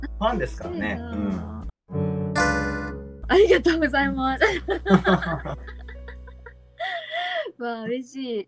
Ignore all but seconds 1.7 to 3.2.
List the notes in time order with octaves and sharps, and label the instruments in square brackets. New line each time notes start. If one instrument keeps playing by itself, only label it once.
[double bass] F#2 D3
[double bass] C#2 [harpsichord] D4 F4 B4